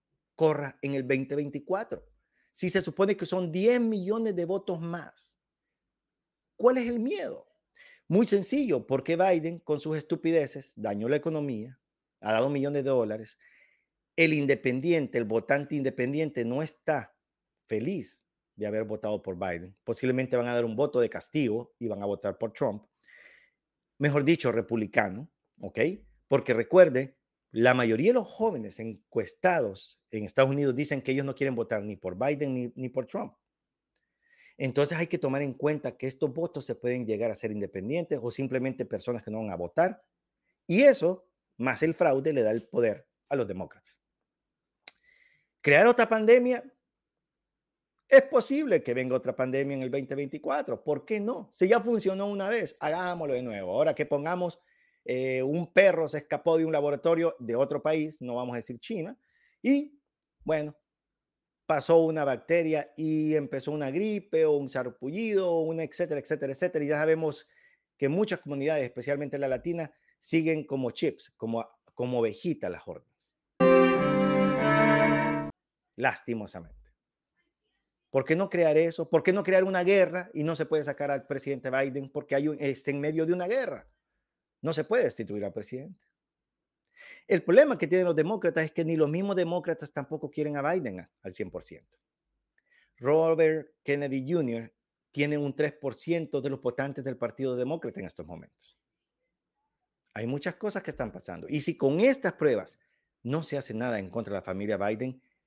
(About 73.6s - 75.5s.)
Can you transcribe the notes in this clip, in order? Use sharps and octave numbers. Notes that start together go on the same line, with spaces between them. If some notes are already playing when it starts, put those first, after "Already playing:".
Already playing: F3 C4 G4
D3 G3 C4
D3 A3 E4 A#4